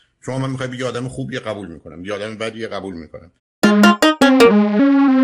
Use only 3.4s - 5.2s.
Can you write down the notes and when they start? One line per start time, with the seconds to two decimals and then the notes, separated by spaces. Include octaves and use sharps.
3.63 G#3 F4
3.83 F4
4.02 D#4
4.21 C4 C#4
4.40 A#3
4.46 F#3
4.51 G#3
4.79 C#4
5.08 C4